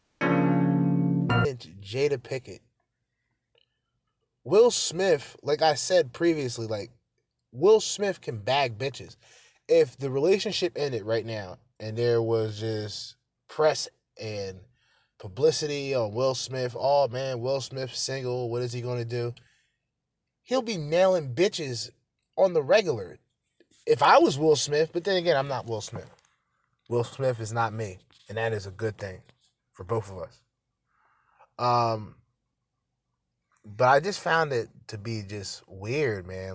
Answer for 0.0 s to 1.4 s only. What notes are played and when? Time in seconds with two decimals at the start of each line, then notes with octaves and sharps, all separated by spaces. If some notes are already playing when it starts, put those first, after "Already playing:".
0.21 C#3 F3 A#3 D4
1.29 A#1 B2 A#3 F6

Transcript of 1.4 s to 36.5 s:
it's Jada Pickett. Will Smith, like I said previously, like Will Smith can bag bitches. If the relationship ended right now and there was just press and publicity on Will Smith, oh man, Will Smith single, what is he going to do? He'll be nailing bitches on the regular. If I was Will Smith, but then again, I'm not Will Smith. Will Smith is not me, and that is a good thing for both of us. Um, but I just found it to be just weird, man.